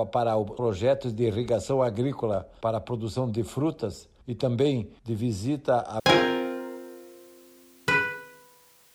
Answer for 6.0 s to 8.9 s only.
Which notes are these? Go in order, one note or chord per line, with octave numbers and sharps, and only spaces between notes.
C4 F4 A#4 G#5
B4